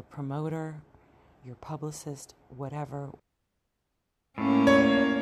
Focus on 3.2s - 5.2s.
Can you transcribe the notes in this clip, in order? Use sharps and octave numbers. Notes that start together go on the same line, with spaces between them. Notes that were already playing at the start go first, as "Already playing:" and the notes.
A2 A#3 C#4
C#5